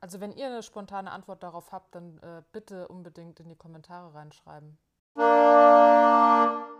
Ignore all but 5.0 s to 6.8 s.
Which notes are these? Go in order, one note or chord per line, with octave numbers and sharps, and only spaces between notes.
A#3 D4